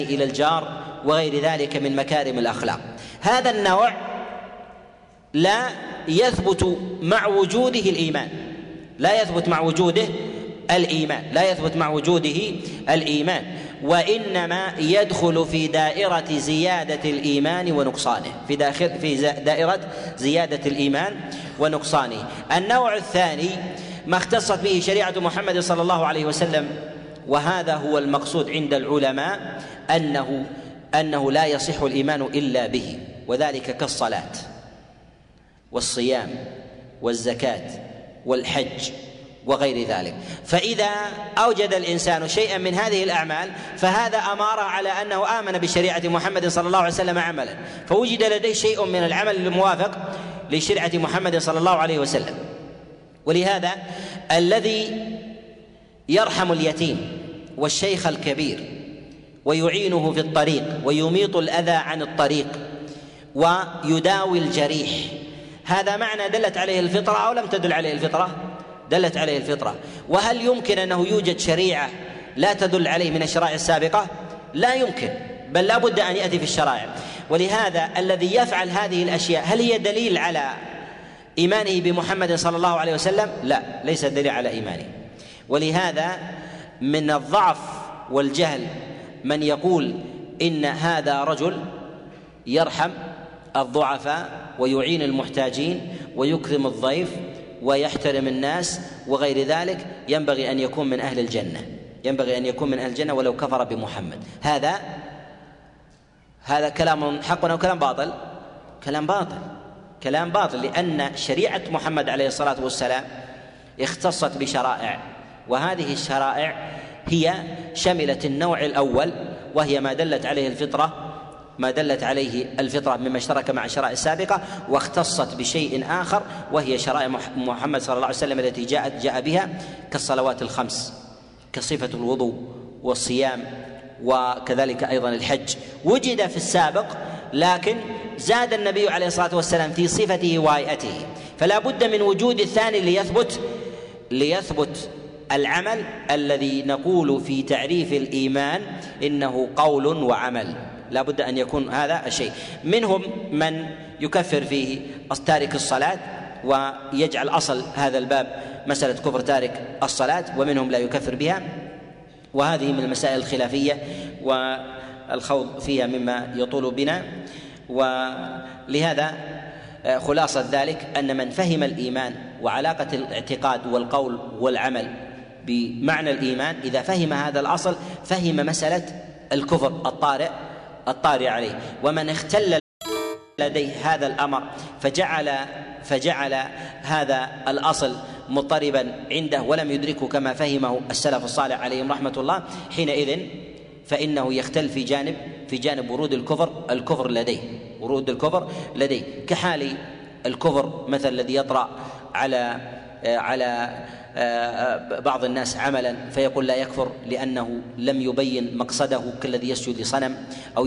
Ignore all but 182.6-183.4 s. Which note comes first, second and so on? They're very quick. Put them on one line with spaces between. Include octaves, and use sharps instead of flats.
E5 E4 A4 G4 D#4